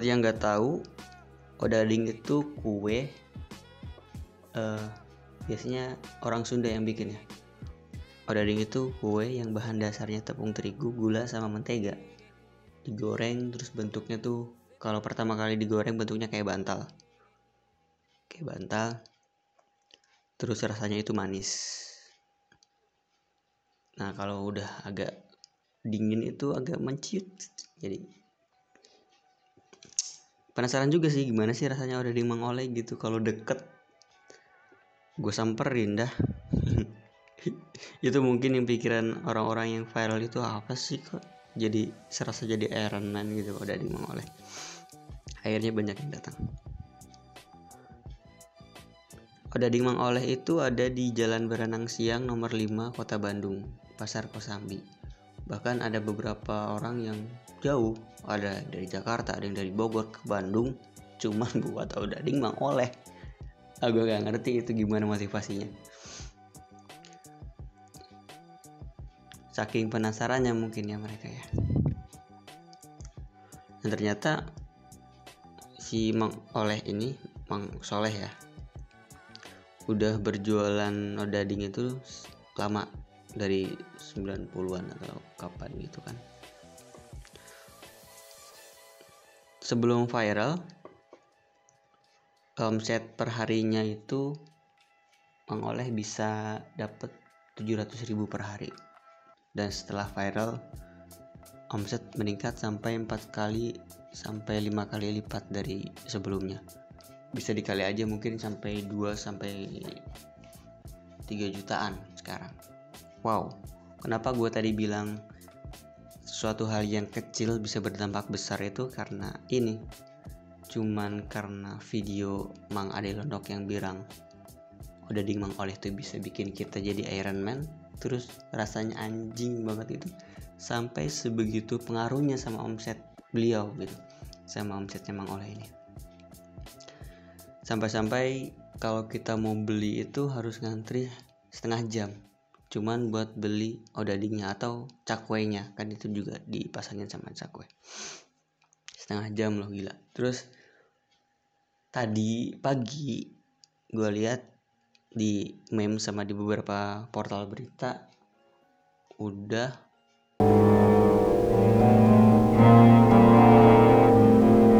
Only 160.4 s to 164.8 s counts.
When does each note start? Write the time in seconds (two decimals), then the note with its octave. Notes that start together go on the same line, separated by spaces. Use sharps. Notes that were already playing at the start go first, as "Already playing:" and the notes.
Already playing: G#2 D3 G3
160.49 E3
160.75 A2
161.00 G3
161.27 A#2
161.53 A2 G3
161.79 B2
162.06 G#3
162.32 D#3
162.58 A#2 C4
162.85 A3
163.11 A#2 G3
163.37 D3
163.63 D#3
163.89 C3
164.15 A2 G3
164.41 A#2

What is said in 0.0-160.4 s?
yang nggak tahu odading itu kue uh, biasanya orang Sunda yang bikin ya. Odading itu kue yang bahan dasarnya tepung terigu gula sama mentega. Digoreng terus bentuknya tuh kalau pertama kali digoreng bentuknya kayak bantal. Kayak bantal terus rasanya itu manis. Nah kalau udah agak dingin itu agak menciut jadi penasaran juga sih gimana sih rasanya udah di Mang gitu. Kalau deket gue samperin dah. Itu mungkin yang pikiran orang-orang yang viral itu apa sih kok jadi serasa jadi Iron Man gitu udah di Mang akhirnya banyak yang datang. Odading Mang Oleh itu ada di Jalan Berenang Siang nomor 5 Kota Bandung, Pasar Kosambi. Bahkan ada beberapa orang yang jauh, ada dari Jakarta, ada yang dari Bogor ke Bandung, cuman buat Odading Mang Oleh. Aku gak ngerti itu gimana motivasinya. Saking penasarannya mungkin ya mereka ya. Dan ternyata si Mang Oleh ini, Mang Soleh ya, udah berjualan odading itu lama dari 90-an atau kapan gitu kan. Sebelum viral omset perharinya itu mengoleh bisa dapat 700 ribu per hari. Dan setelah viral omset meningkat sampai empat kali sampai lima kali lipat dari sebelumnya. Bisa dikali aja mungkin sampai 2 sampai 3 jutaan sekarang. Wow, kenapa gue tadi bilang suatu hal yang kecil bisa berdampak besar itu? Karena ini. Cuman karena video Mang Ade Londok yang bilang udah di Mang Oleh tuh bisa bikin kita jadi Iron Man. Terus rasanya anjing banget itu. Sampai sebegitu pengaruhnya sama omset beliau gitu. Sama omsetnya Mang Oleh ini. Sampai-sampai kalau kita mau beli itu harus ngantri setengah jam cuman buat beli odadingnya atau cakwenya kan itu juga dipasangin sama cakwe. Setengah jam loh gila. Terus tadi pagi gue lihat di meme sama di beberapa portal berita udah